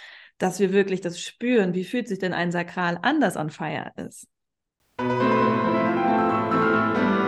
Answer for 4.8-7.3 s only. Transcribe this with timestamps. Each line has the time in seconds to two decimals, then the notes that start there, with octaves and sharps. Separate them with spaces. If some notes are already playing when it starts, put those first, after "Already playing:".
4.99 B2 B4
5.10 B4
5.20 A3 C4 C5
5.31 B4
5.42 A2 C5
5.53 B4
5.64 F3 C4 E4 C5
5.74 E5
5.86 F3 F5
5.97 G5
6.08 A3 C4 E4 A5
6.18 E6
6.29 A2 E6
6.51 E3 A3 C4 E6
6.62 F6
6.73 A2
6.95 G3 B3 D4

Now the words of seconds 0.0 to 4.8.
dass wir wirklich das spüren, wie fühlt sich denn ein Sakral anders an Feier ist.